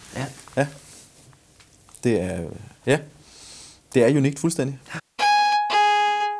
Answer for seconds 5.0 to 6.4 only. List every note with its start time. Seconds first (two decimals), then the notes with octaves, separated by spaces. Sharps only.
5.19 G#5
5.70 G#4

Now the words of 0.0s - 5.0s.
Ja. Ja. Det er, ja. Det er unikt fuldstændig.